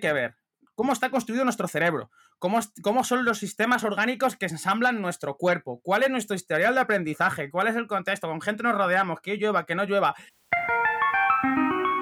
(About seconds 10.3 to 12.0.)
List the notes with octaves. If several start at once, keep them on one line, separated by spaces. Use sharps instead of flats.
F5
A#4
A5
C#6
G5
E6
C4
D#4
F#4
C#6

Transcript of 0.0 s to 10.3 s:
que ver cómo está construido nuestro cerebro, cómo, cómo son los sistemas orgánicos que ensamblan nuestro cuerpo, cuál es nuestro historial de aprendizaje, cuál es el contexto, con gente nos rodeamos, que llueva, que no llueva,